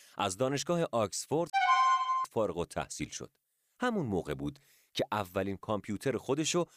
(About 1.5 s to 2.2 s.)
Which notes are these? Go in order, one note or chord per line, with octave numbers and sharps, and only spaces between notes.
G5
F#5
C6